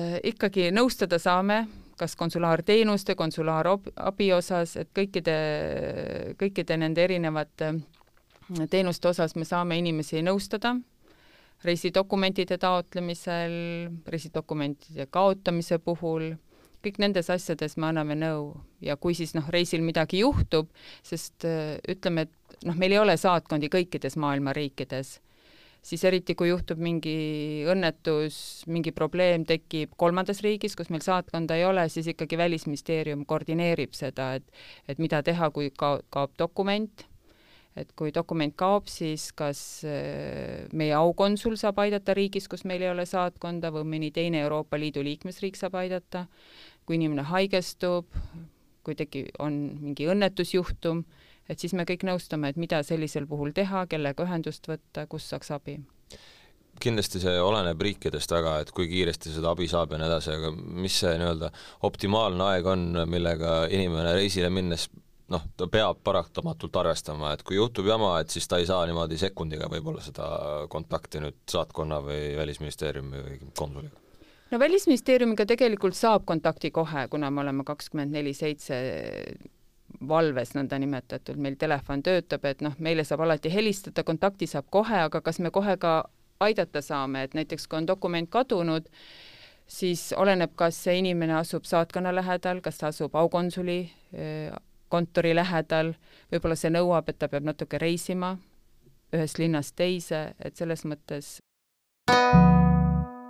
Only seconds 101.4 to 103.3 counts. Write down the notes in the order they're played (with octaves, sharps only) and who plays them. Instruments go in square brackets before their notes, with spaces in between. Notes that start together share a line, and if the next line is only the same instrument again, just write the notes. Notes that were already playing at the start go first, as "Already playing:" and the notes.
[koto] B3 D#5
[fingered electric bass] D2 F3